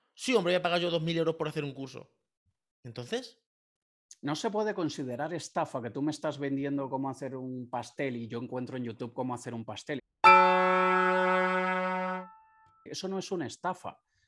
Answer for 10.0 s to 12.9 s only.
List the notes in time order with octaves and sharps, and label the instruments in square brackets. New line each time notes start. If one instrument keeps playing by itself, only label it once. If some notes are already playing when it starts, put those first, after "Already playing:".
[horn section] F#3 [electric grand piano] A5 E6 D7